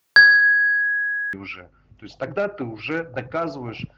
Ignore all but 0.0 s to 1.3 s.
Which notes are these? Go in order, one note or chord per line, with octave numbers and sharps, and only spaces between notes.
G#6